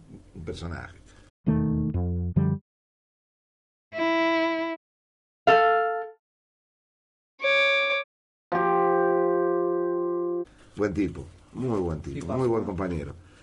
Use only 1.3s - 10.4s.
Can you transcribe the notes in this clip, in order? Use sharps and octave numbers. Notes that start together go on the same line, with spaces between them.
E1 D#2 D#3 A3
F2
F#2 D3 F3 G3
E4
A4 F5
C#5 D6
F3 G4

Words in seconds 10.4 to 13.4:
Buen tipo, muy buen tipo, muy buen compañero.